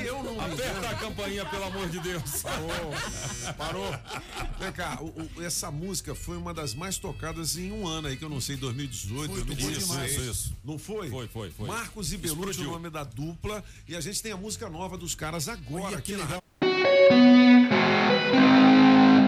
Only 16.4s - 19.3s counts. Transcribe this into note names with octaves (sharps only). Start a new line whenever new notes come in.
F#4
C#5
B3
G#3 F#4
B4
G#3 C4